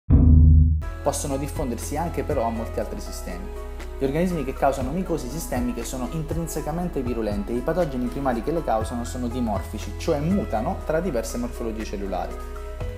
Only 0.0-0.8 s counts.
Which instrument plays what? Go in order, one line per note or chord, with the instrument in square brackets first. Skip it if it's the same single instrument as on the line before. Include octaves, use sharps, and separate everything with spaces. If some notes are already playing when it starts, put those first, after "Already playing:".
[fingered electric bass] G1 D#2 C#3 B3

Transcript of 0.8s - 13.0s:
possono diffondersi anche però a molti altri sistemi. Gli organismi che causano micosi sistemiche sono intrinsecamente virulenti e i patogeni primari che le causano sono dimorfici, cioè mutano tra diverse morfologie cellulari.